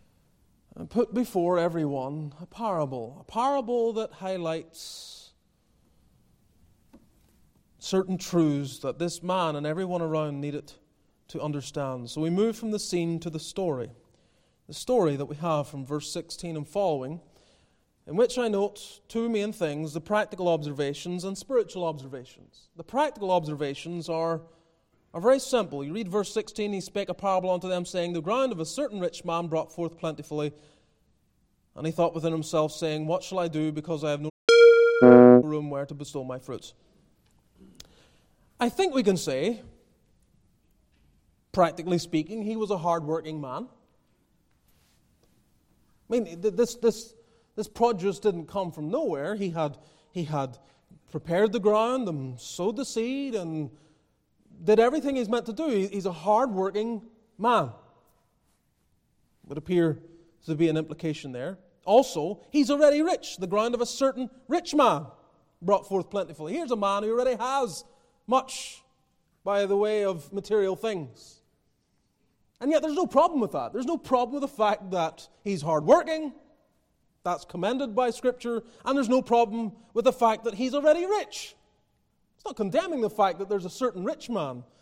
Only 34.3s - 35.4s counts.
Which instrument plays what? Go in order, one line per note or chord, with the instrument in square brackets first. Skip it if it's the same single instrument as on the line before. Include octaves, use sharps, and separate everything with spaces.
[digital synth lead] A#4
[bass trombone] B2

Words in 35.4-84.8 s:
room where to bestow my fruits? I think we can say Practically speaking, he was a hard-working man. I mean, this, this, this produce didn't come from nowhere. He had, he had prepared the ground and sowed the seed and did everything he's meant to do. He's a hard-working man. Would appear to be an implication there. Also, he's already rich. The ground of a certain rich man brought forth plentifully. Here's a man who already has much by the way of material things. And yet there's no problem with that. There's no problem with the fact that he's hardworking. That's commended by Scripture. And there's no problem with the fact that he's already rich. It's not condemning the fact that there's a certain rich man